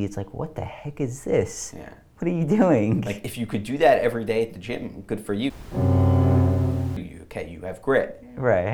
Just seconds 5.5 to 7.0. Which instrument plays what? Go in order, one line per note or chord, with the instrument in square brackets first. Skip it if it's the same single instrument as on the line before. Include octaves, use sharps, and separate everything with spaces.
[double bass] F#2 C3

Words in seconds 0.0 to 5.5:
It's like, what the heck is this? yeah. What are you doing? Like if you could do that every day at the gym, good for you.